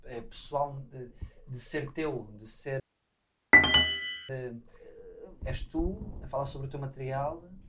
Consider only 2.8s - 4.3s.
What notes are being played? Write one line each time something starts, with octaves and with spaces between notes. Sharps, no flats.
B6
G7
F#7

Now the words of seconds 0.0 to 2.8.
É pessoal de, de ser teu, de ser.